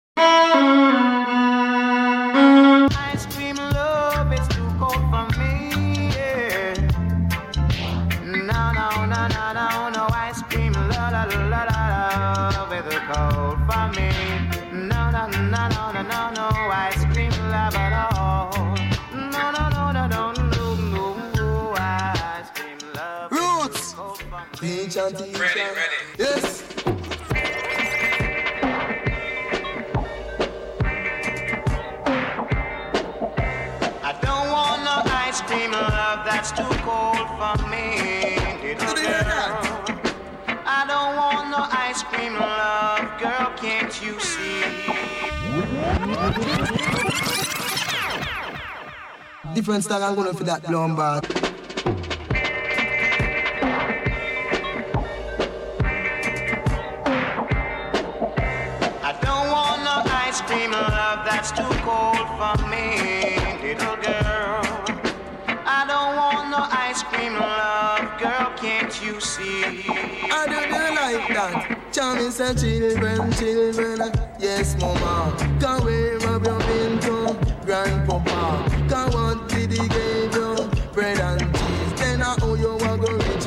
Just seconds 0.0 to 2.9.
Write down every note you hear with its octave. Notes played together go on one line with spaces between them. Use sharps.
E4
C#4
B3
B3
C#4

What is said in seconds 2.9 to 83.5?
ice cream love, it's too cold for me. Yeah. No, no, no, no, no, no ice cream love, la, la, la, la, love, it's too cold for me. No, no, no, no, no, no, no ice cream love at all. No, no, no, no, no, no, no, no ice cream love. Roots. Teach and teach. Ready, ready. Yes. That's too cold for me, little girl. I don't want no ice cream love, girl, can't you see? Different style I'm gonna for that blonde bar. I don't want no ice cream love that's too cold for me, little girl. Charming say children, children. Yes, mama. Come where have you been to? Grandpapa. Come what did he give you? Bread and cheese. Then I owe you a go rich